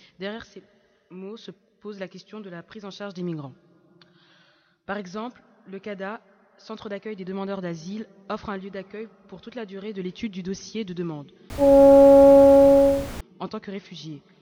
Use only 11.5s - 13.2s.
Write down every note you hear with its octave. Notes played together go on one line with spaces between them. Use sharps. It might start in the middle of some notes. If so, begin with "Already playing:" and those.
C#4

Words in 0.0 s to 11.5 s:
Derrière ces mots se pose la question de la prise en charge des migrants. Par exemple, le CADA, Centre d'accueil des demandeurs d'asile, offre un lieu d'accueil pour toute la durée de l'étude du dossier de demande,